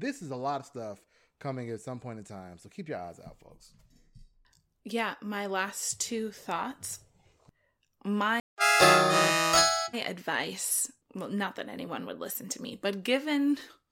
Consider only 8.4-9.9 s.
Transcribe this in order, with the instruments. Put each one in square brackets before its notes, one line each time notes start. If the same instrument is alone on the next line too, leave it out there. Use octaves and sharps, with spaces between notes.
[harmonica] G#4 E5 F5
[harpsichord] D#3 F#3 F4
[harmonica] E3 D#5
[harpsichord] E5 F#5 G#5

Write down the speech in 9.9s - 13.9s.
advice, well, not that anyone would listen to me, but given